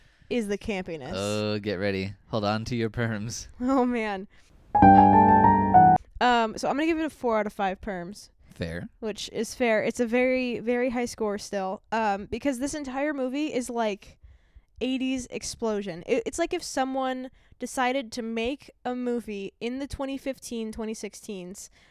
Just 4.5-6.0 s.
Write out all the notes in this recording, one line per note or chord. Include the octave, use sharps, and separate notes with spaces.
G#5
G2 G5
G#5
A3 A5
A5
G2 A#5
E3 F#5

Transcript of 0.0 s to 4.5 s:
is the campiness. Oh, get ready. Hold on to your perms. oh man.